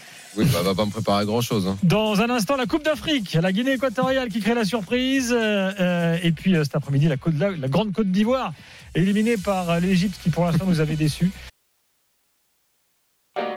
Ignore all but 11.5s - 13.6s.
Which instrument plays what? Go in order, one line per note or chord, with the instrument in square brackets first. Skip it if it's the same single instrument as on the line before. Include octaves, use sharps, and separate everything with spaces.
[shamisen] G3 A#3 D#4 [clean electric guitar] F#4 D5 F#5